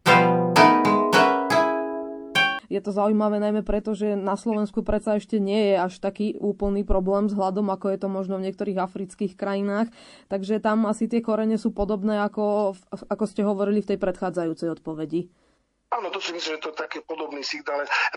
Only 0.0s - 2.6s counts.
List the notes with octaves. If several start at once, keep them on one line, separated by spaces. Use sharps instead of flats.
B2 F3 G3 B3 C5 F5
A3 B3 D#4 G#4 A#4 B4
G#3
A#3 C#4 F#4 B4 E5
E4 G#4
C#5 G5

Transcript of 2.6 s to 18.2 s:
Je to zaujímavé najmä preto, že na Slovensku predsa ešte nie je až taký úplný problém s hladom, ako je to možno v niektorých afrických krajinách. Takže tam asi tie korene sú podobné, ako, ako ste hovorili v tej predchádzajúcej odpovedi. Áno, to si myslím, že to je taký podobný signál. A